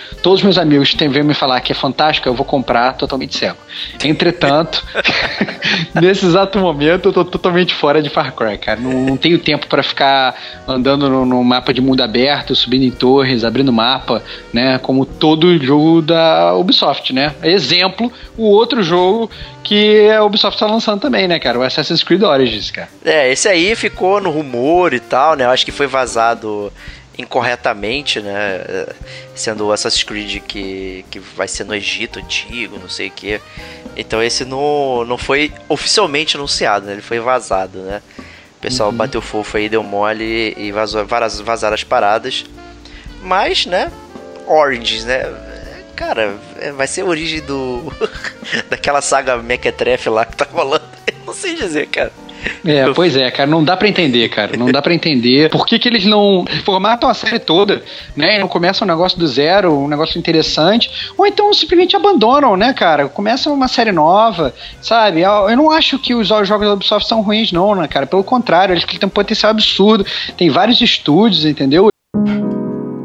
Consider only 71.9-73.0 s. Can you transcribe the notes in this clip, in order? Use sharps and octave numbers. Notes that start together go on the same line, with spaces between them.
C#3 G#3
F#3 B3 D#4
C#3